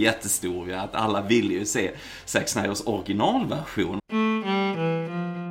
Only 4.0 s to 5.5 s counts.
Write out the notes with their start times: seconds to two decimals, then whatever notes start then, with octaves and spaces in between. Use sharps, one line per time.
4.11 A3
4.45 G3
4.77 E3
5.10 F3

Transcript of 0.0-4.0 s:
jättestor. Att alla vill ju se Zack Snyders originalversion.